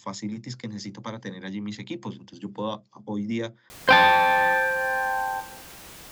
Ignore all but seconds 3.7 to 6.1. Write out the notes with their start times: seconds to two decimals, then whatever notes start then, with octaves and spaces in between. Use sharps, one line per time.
3.89 C5 G5 A5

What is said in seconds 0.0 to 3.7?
facilities que necesito para tener allí mis equipos. Entonces yo puedo hoy día